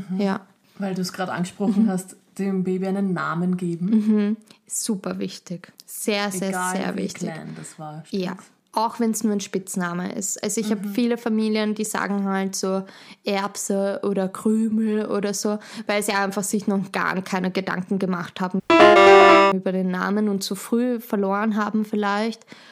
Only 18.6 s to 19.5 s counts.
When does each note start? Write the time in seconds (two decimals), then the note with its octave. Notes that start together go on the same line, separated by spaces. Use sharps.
18.70 E4
18.80 G#3 F4
18.96 G3
19.06 G4
19.12 F#4
19.21 F4
19.29 E4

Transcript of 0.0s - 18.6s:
Ja, Weil du es gerade angesprochen hast, dem Baby einen Namen geben. super wichtig. Sehr, sehr, Egal sehr wie wichtig. klein das war. Ja. Auch wenn es nur ein Spitzname ist. Also ich habe viele Familien, die sagen halt so Erbse oder Krümel oder so, weil sie einfach sich noch gar keine Gedanken gemacht haben